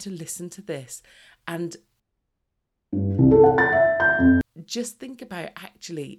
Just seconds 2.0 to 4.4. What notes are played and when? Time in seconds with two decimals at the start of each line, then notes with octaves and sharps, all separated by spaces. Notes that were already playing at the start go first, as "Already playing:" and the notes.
2.93 G2
3.18 C2
3.31 A4
3.44 F#5
3.58 A6
3.72 E5
4.00 G6
4.18 F2